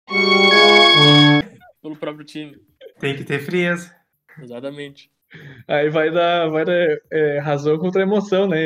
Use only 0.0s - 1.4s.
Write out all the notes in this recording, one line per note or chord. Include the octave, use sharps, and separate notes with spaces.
G3 G#3 F#4 C#6
G#3 B3 F4 G#6
D3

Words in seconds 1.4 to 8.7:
pelo próprio time. Tem que ter frieza. Exatamente. Aí vai dar, vai dar é, razão contra emoção, né?